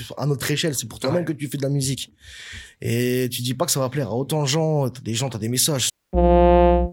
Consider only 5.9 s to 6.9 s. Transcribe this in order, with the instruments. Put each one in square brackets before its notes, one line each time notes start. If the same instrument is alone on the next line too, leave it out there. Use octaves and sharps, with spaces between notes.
[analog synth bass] B1 [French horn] F3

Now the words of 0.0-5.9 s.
À notre échelle, c'est pour toi-même Ouais. que tu fais de la musique. Et tu dis pas que ça va plaire à autant de gens. T'as des gens, t'as des messages.